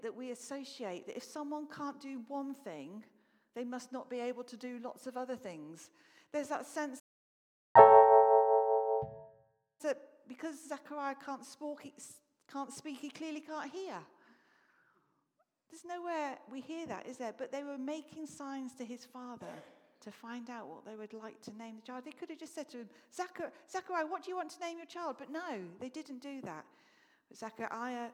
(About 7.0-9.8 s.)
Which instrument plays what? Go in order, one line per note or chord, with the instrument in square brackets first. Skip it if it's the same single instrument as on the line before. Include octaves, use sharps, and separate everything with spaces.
[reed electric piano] A4 C#5 E5 G5 A#5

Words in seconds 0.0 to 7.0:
that we associate that if someone can't do one thing, they must not be able to do lots of other things? There's that sense